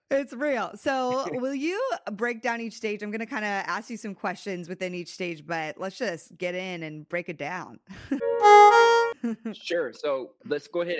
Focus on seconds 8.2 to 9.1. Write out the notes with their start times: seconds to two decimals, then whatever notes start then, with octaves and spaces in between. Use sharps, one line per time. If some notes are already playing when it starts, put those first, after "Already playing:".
Already playing: A#4 C#5
8.43 G#4
8.71 A#4